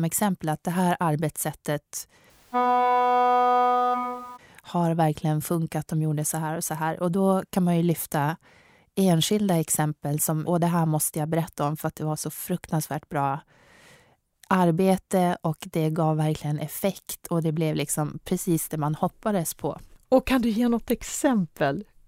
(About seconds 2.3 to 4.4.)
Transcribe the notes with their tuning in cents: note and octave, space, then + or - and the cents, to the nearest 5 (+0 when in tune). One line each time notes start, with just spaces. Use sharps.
B3 +5